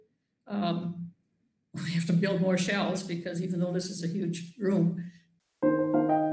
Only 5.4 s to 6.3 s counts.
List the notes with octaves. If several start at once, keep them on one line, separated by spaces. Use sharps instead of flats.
D#3 C5
C5
D#3 C5 F5
D#5 G5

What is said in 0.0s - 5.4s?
Um, we have to build more shelves because even though this is a huge room,